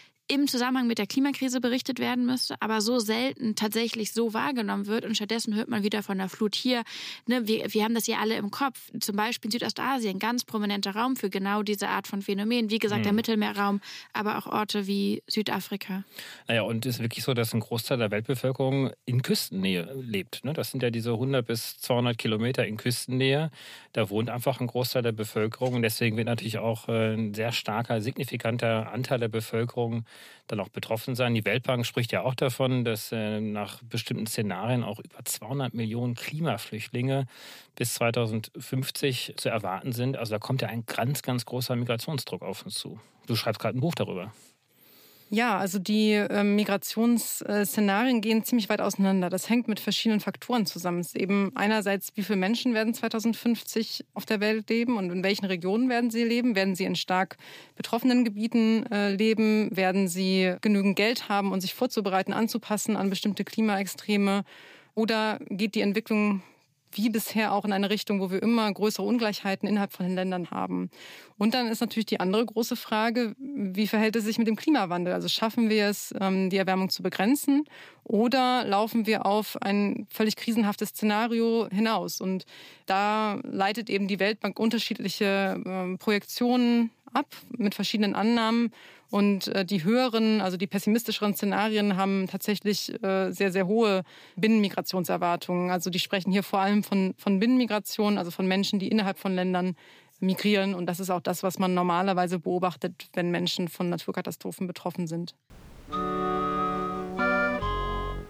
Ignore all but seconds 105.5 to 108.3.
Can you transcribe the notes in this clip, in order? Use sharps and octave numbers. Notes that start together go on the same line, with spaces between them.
D3 F#3 F#4 D#6
B3 D5 F6
F#1 G#4 C6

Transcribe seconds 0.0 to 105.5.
im Zusammenhang mit der Klimakrise berichtet werden müsste, aber so selten tatsächlich so wahrgenommen wird. Und stattdessen hört man wieder von der Flut hier. Ne, wir, wir haben das ja alle im Kopf. Zum Beispiel in Südostasien, ganz prominenter Raum für genau diese Art von Phänomen. Wie gesagt, mhm. der Mittelmeerraum, aber auch Orte wie Südafrika. Naja, und es ist wirklich so, dass ein Großteil der Weltbevölkerung in Küstennähe lebt. Ne? Das sind ja diese 100 bis 200 Kilometer in Küstennähe. Da wohnt einfach ein Großteil der Bevölkerung. Und deswegen wird natürlich auch äh, ein sehr starker, signifikanter Anteil der Bevölkerung dann auch betroffen sein. Die Weltbank spricht ja auch davon, dass äh, nach bestimmten Szenarien auch über 200 Millionen Klimaflüchtlinge bis 2050 zu erwarten sind. Also da kommt ja ein ganz, ganz großer Migrationsdruck auf uns zu. Du schreibst gerade ein Buch darüber. Ja, also die äh, Migrationsszenarien gehen ziemlich weit auseinander. Das hängt mit verschiedenen Faktoren zusammen. Es ist eben einerseits, wie viele Menschen werden 2050 auf der Welt leben und in welchen Regionen werden sie leben? Werden sie in stark betroffenen Gebieten äh, leben? Werden sie genügend Geld haben, um sich vorzubereiten, anzupassen an bestimmte Klimaextreme? Oder geht die Entwicklung wie bisher auch in eine Richtung, wo wir immer größere Ungleichheiten innerhalb von den Ländern haben. Und dann ist natürlich die andere große Frage, wie verhält es sich mit dem Klimawandel? Also schaffen wir es, ähm, die Erwärmung zu begrenzen oder laufen wir auf ein völlig krisenhaftes Szenario hinaus? Und da leitet eben die Weltbank unterschiedliche ähm, Projektionen ab mit verschiedenen Annahmen. Und äh, die höheren, also die pessimistischeren Szenarien haben tatsächlich äh, sehr, sehr hohe Binnenmigrationserwartungen. Also die sprechen hier vor allem von, von Binnenmigration, also von Menschen, die innerhalb von Ländern migrieren. Und das ist auch das, was man normalerweise beobachtet, wenn Menschen von Naturkatastrophen betroffen sind.